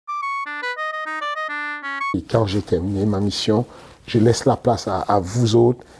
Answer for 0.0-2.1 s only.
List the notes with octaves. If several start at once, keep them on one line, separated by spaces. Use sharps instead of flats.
D6
C#6
D4
B4
D#5
D#5
D#4
D5
D#5
D4
C#4
C#6